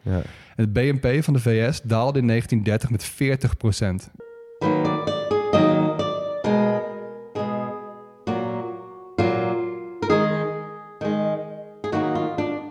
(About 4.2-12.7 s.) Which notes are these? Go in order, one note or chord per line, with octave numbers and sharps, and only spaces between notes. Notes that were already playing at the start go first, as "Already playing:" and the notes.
Already playing: A#4
D#3 F#3 A#3 B4
D5
D5
G#4
D#3 F#3 A#3 D#5
D5
B2 G#3 A#4
B2 G#3 G#4
A#2 F#3 A#3 F#4
A#2 F#3 A#3 F4
A#4
D#3 G#3 G#4
D#3 G#3
G#4
D#3 F#3 A#3 F#4
F4
D4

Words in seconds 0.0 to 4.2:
ja. En het BNP van de VS daalde in 1930 met 40 procent.